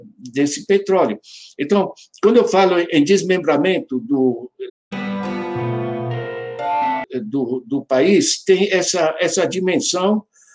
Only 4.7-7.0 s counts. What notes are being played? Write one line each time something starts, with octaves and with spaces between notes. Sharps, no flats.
G3 B3 B4
F3 B3
B2 A3
A#4 C5
D4 F5
C4 E5 F#5